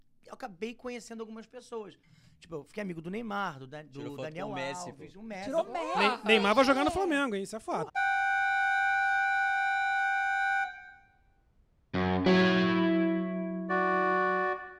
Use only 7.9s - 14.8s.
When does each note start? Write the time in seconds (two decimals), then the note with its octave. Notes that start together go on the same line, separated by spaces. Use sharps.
7.95 F#5 G5
11.94 F#2
12.26 F#3 E4 C#5
13.69 F#4 D5